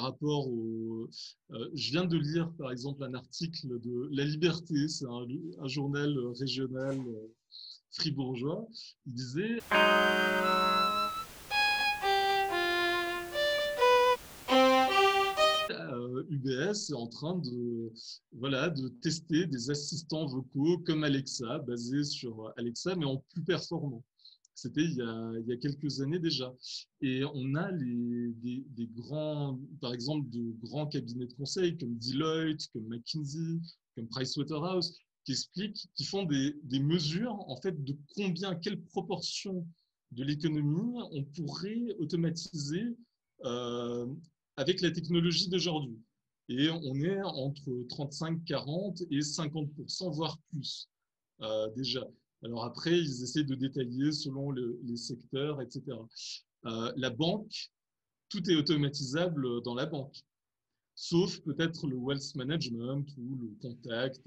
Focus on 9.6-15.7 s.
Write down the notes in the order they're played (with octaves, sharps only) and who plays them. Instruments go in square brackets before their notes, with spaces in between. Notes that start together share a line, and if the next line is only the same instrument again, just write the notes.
[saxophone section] F#3 [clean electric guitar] G#3 D#4 [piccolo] G6
[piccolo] E6
[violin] G#5
G4
F4
D5
B4
[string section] C4
G4
D#5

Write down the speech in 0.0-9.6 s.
rapport au. Euh, je viens de lire, par exemple, un article de La Liberté, c'est un, journal régional euh, fribourgeois. Il disait